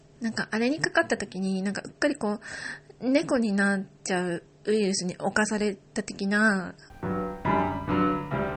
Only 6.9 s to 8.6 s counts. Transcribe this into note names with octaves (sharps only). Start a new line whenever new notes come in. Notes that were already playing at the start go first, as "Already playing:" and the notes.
Already playing: G5
G2 F#3
F#2 D3 G3 B5
G2 D3 F#3
D2 D3 G3